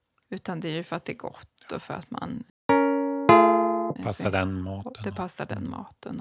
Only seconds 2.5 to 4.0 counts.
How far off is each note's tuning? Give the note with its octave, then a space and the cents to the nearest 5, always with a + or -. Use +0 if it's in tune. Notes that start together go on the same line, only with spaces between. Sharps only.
C#4 +10 A#4 +0
A3 +15 F4 -30 G#4 +10